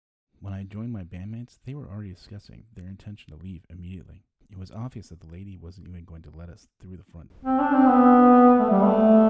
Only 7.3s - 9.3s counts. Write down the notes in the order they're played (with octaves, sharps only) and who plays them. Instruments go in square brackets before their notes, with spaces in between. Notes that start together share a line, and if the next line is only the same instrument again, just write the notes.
[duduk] C4
D4
C4
B3
A3
G3
A3